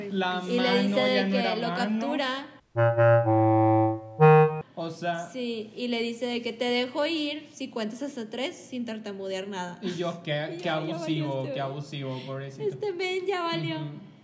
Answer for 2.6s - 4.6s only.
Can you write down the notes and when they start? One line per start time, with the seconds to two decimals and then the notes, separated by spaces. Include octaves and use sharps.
2.77 A#2
2.97 A#2
3.24 A2
4.21 D#3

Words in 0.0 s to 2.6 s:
La Y le dice de que era lo mano, captura.